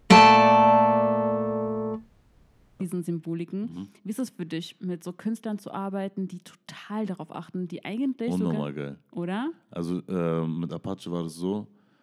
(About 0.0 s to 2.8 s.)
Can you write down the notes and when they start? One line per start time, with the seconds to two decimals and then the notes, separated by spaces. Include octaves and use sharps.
0.10 A#2 A3 D5 A5